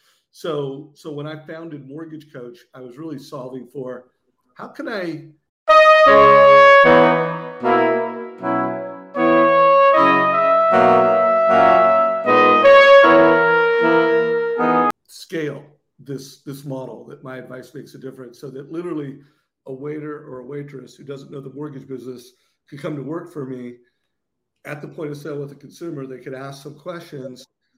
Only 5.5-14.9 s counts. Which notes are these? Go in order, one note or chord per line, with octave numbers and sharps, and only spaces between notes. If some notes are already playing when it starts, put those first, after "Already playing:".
D#5
C#3 G#3 C#4 C#5
E3 B3 D#4
B2 A#3 E4
B2 F#3 C#4 E4
E3 B3 E4 C#5
C#3 F#3 C#4 E4 D#5
E5
B2 F#3 A#3 D#4
A#2 F#3 A#3 C#4
A#2 G#3 B3 D#4 D#5
C#5
E3 B3 E4 A#4
E3 A#3 E4
E3 B3 D#4 G#4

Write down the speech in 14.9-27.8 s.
scale this this model that my advice makes a difference so that literally a waiter or a waitress who doesn't know the mortgage business could come to work for me at the point of sale with the consumer they could ask some questions